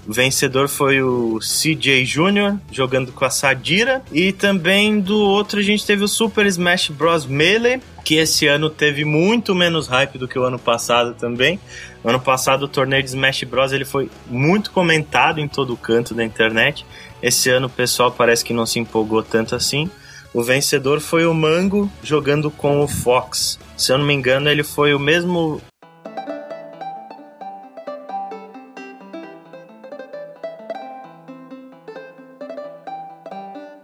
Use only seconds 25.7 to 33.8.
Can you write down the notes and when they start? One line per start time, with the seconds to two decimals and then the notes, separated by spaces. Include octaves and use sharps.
25.82 E3
26.05 A3 E5
26.17 G5
26.27 D4 E5
26.50 E3 E5
26.73 E3
26.81 G5
26.96 A3
27.10 A5
27.18 D4
27.41 G3 G5
27.63 C4
27.77 E5
27.87 C4 D5
28.09 G3 G5
28.31 G3 A4
28.54 C4
28.77 C4 G4
29.00 G3
29.13 E4
29.23 E3 G4
29.45 E3
29.53 C5
29.69 A3
29.84 C5
29.91 C4 D5
29.99 C5
30.13 E3 D5
30.36 E3
30.43 E5
30.59 A3
30.70 E5
30.75 G5
30.82 C4
31.04 E3
31.28 C4
31.51 C4
31.72 E3
31.88 A4
31.95 E3 C5
32.18 C4
32.41 C4 D5
32.49 E5
32.57 D5
32.64 E3
32.87 E3 G5
33.10 E3
33.26 E5
33.31 G3 G5
33.55 D4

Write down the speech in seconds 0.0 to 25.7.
O vencedor foi o CJ Jr., jogando com a Sadira. E também do outro a gente teve o Super Smash Bros. Melee, que esse ano teve muito menos hype do que o ano passado também. Ano passado o torneio de Smash Bros. ele foi muito comentado em todo canto da internet. Esse ano o pessoal parece que não se empolgou tanto assim. O vencedor foi o Mango jogando com o Fox. Se eu não me engano, ele foi o mesmo.